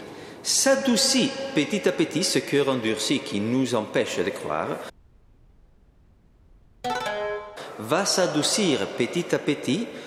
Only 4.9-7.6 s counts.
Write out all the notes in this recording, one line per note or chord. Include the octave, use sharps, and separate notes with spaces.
B3
A4
B4
A4
G#3